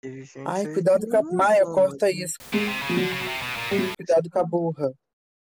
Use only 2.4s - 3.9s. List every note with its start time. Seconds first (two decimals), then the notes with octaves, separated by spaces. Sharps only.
2.53 A#2 G#3
2.69 C3
2.83 C#3
2.89 F3
2.97 D3 F#3
3.12 C#3
3.22 B2
3.27 C3
3.42 B2
3.56 A#2
3.71 A2 G3
3.78 F#3